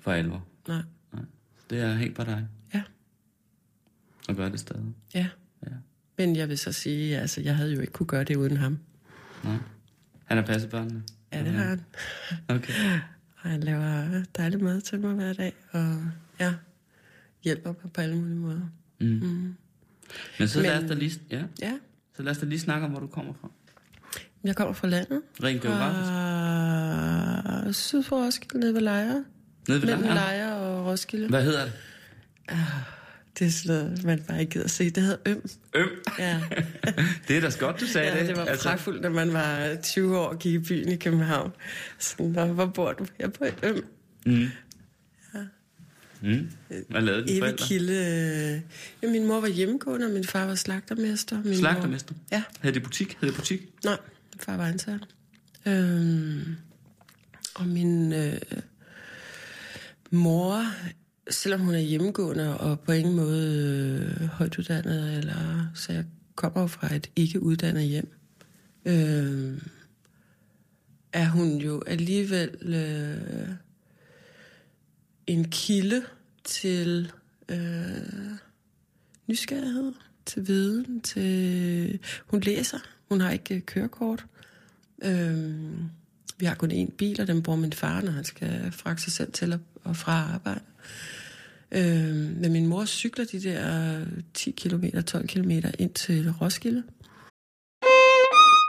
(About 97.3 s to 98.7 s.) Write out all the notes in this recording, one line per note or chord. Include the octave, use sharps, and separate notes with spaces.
C5
D#6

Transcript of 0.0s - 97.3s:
for alvor. nej, Nej. Det er helt på dig ja, at gøre det stadig. ja. Ja. Men jeg vil så sige, altså jeg havde jo ikke kunne gøre det uden ham. Nej. Han har passet børnene? Ja, det har han. Okay. Og han laver dejlig mad til mig hver dag, og ja, hjælper mig på alle mulige måder. Mm. Mm. Men så lad Men- os da lige, ja, Ja, så lad os da lige snakke om, hvor du kommer fra. jeg kommer fra landet. Rent geografisk. Fra syd for Roskilde, nede ved Lejre. Nede ved Mellem Lejre? Lejre og Roskilde. Hvad hedder det? Det er sådan noget, man bare ikke gider at se. Det hedder Øm. Øm. Ja, Det er da godt, du sagde ja det. det var altså... pragtfuldt, når man var 20 år og gik i byen i København. Sådan, "Nå, hvor bor du? Jeg bor i Øm. Mm. Mm. Hvad lavede dine forældre? kilde. Ja, min mor var hjemmegående, og min far var slagtermester. Min Slagtermester? Mor... Ja, Havde det butik? Havde det butik? nej, min far var ansat. Øhm, og min øh, mor, selvom hun er hjemmegående og på ingen måde øh, højt uddannet, eller, så jeg kommer fra et ikke uddannet hjem, øh, er hun jo alligevel øh, en kilde til øh, nysgerrighed, til viden, til... Hun læser, hun har ikke øh, kørekort. Øh, vi har kun én bil, og den bruger min far, når han skal fragte sig selv til og- fra arbejde. Øh, men min mor cykler de der 10 km, 12 km ind til Roskilde